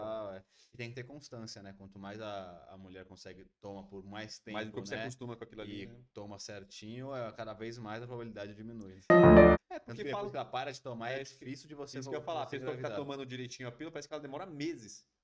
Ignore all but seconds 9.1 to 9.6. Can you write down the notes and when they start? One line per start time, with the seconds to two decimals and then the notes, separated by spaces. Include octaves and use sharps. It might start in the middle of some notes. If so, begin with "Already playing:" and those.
Already playing: F3 F#3 D#5
9.23 D2
9.37 D5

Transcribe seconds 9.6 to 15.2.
É, porque que fala... que ela para de tomar, é, É, que- difícil de você Isso que eu ia falar, a você pessoa que tá tomando direitinho a pílula, parece que ela demora meses